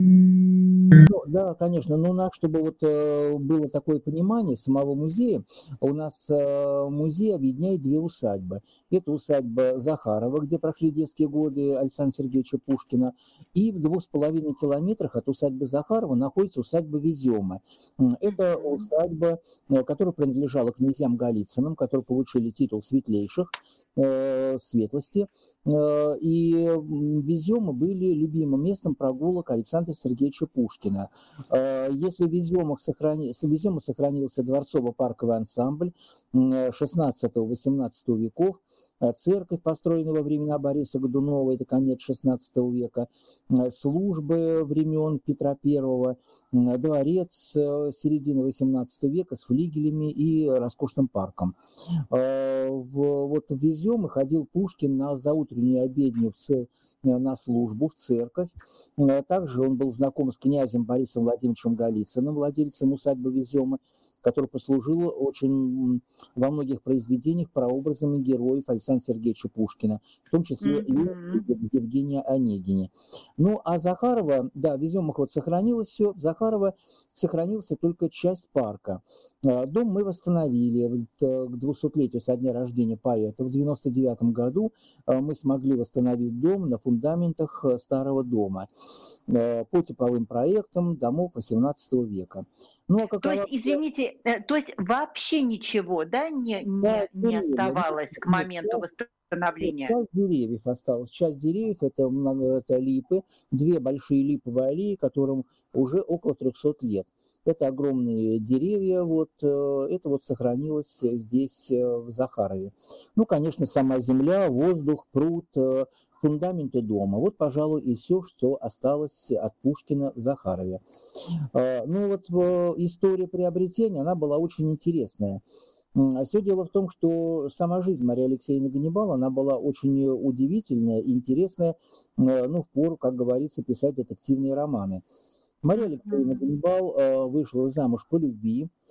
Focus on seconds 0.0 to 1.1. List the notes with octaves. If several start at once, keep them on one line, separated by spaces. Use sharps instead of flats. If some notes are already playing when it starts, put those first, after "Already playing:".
Already playing: F#3
D#3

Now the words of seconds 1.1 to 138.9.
Ну, да, конечно. Но у нас, чтобы вот э, было такое понимание самого музея, у нас э, музей объединяет две усадьбы. Это усадьба Захарова, где прошли детские годы Александра Сергеевича Пушкина, и в двух с половиной километрах от усадьбы Захарова находится усадьба Везема. Это усадьба, э, которая принадлежала князьям Голицыным, которые получили титул светлейших, э, светлости. Э, и Веземы были любимым местом прогулок Александра Сергеевича Пушкина. Э, если в Веземах сохрани... Веземах сохранился дворцово-парковый ансамбль 16-18 веков, церковь, построенная во времена Бориса Годунова, это конец XVI века, службы времен Петра I, дворец середины XVIII века с флигелями и роскошным парком. Вот в Веземы ходил Пушкин на заутреннюю обедню на службу в церковь. Также он был знаком с князем Борисом Владимировичем Голицыным, владельцем усадьбы Веземы, который послужил очень во многих произведениях прообразами героев Александра Сергеевича Пушкина, в том числе mm-hmm. Евгения Онегине. Ну, а Захарова, да, в Веземах вот сохранилось все, Захарова сохранился только часть парка. А, дом мы восстановили э, к 200-летию со дня рождения поэта. В 99 году а, мы смогли восстановить дом на фундаментах э, старого дома э, по типовым проектам домов XVIII века. Ну, а какова... То есть, извините, то есть вообще ничего, да, не, не, не оставалось к моменту восстановления? Становления. Часть деревьев осталось. Часть деревьев это, это липы, две большие липовые аллеи, которым уже около 300 лет. Это огромные деревья, вот, э, это вот сохранилось здесь, э, в Захарове. Ну, конечно, сама земля, воздух, пруд, э, фундаменты дома. Вот, пожалуй, и все, что осталось от Пушкина в Захарове. Ну, вот история приобретения, она была очень интересная. А все дело в том, что сама жизнь Марии Алексеевны Ганнибал, она была очень удивительная, интересная, ну, в пору, как говорится, писать детективные романы. Мария Алексеевна Ганнибал вышла замуж по любви